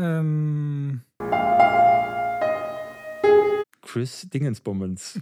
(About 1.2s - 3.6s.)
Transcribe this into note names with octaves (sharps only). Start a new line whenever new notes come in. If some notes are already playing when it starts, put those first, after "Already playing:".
Already playing: A#1 A#2 G#3
F5
F5
D#5
G#4